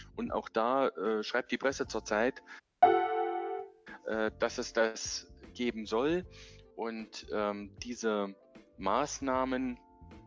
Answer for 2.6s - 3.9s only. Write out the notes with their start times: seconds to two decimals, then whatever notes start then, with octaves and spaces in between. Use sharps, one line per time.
2.82 F4 G4 A4 F#5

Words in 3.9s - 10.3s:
äh, dass es das geben soll. Und ähm, diese Maßnahmen